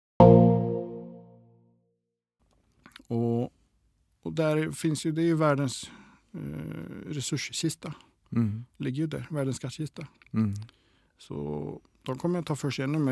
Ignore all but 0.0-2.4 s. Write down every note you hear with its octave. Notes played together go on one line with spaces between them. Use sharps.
A#1 A#2 F3 A#3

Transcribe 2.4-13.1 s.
Och, och där finns ju, det är ju världens eh, resurskista. Mm. Ligger ju där, världens skattkista. Mm. Så de kommer att ta för sig ännu mer.